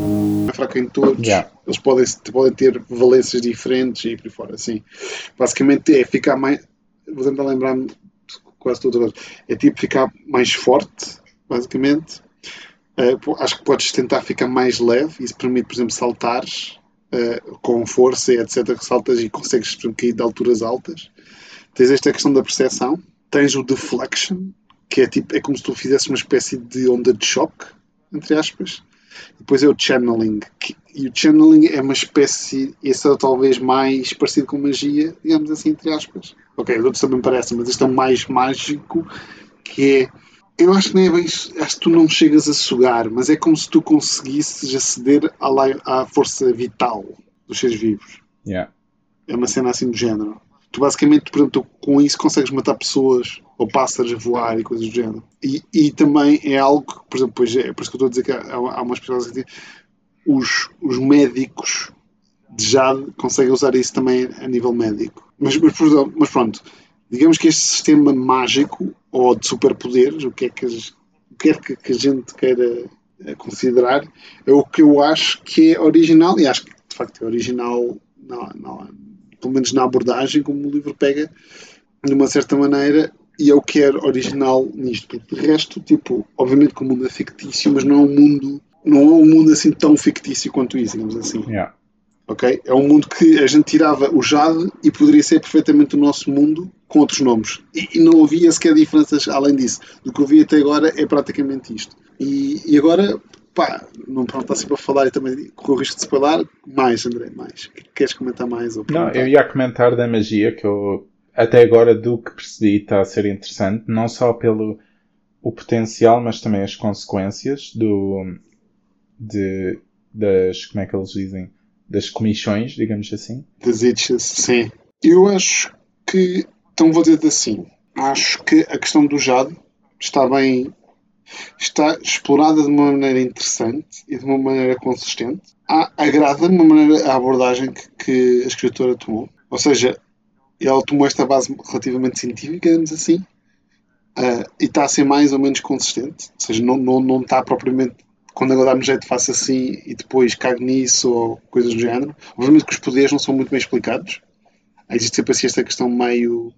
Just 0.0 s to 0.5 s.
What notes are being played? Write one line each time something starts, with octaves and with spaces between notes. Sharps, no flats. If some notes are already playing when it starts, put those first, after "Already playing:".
Already playing: G#2 D#3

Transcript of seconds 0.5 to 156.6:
é fraca em todos. Yeah. Eles podem, podem ter valências diferentes e por aí fora, sim. Basicamente é ficar mais. Vou tentar lembrar-me quase todas as É tipo ficar mais forte, basicamente. Po- acho que podes tentar ficar mais leve, isso permite, por exemplo, saltares eh, com força e etc. que saltas e consegues por exemplo, cair de alturas altas. Tens esta questão da percepção. Tens o deflection, que é tipo é como se tu fizesse uma espécie de onda de choque, entre aspas. Depois é o channeling. que- e o channeling é uma espécie, esse é talvez mais parecido com magia, digamos assim, entre aspas. Ok, os outros também parecem, mas este é o mais mágico, que é. Eu acho que nem é bem. Acho que tu não chegas a sugar, mas é como se tu conseguisses aceder à, à força vital dos seres vivos. yeah. É uma cena assim do género. Tu basicamente, por exemplo, tu com isso consegues matar pessoas ou pássaros a voar e coisas do género. E, e também é algo que, por exemplo, pois é, por isso que eu estou a dizer que há, há umas pessoas que os, os médicos de Jade conseguem usar isso também a nível médico. Mas, mas, mas pronto, digamos que este sistema mágico ou de superpoderes, o que é que, o que, é que, que a gente queira eh, considerar, é o que eu acho que é original, e acho que de facto é original, não, não, pelo menos na abordagem, como o livro pega, de uma certa maneira, e é o que é original nisto, porque de resto, tipo, obviamente que o mundo é fictício, mas não é um mundo, não é um mundo assim tão fictício quanto isso, digamos assim. Yeah. Ok? É um mundo que a gente tirava o Jade e poderia ser perfeitamente o nosso mundo com outros nomes. E, e não havia sequer diferenças além disso. Do que eu vi até agora é praticamente isto. E, e agora, pá, não pronto, está sempre a falar e também corro o risco de se falar. Mais, André, mais. Queres comentar mais? Ou Não, eu ia comentar da magia que eu até agora do que percebi está a ser interessante, não só pelo o potencial, mas também as consequências do de das como é que eles dizem das comissões, digamos assim. das itches, sim. Eu acho que, então vou dizer assim, acho que a questão do Jade está bem, está explorada de uma maneira interessante e de uma maneira consistente. Agrada-me a abordagem que, que a escritora tomou. Ou seja, ela tomou esta base relativamente científica, digamos assim, ah, e está a ser mais ou menos consistente. Ou seja, não, não, não está propriamente quando eu dá-me jeito faço assim e depois cago nisso ou coisas do género. Obviamente que os poderes não são muito bem explicados. Existe sempre assim esta questão meio